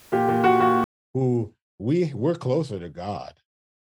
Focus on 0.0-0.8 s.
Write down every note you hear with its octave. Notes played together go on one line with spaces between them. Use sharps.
A#2 G4
A#2
A#2 F#4
A#2 F#4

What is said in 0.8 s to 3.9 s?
who we we're closer to God.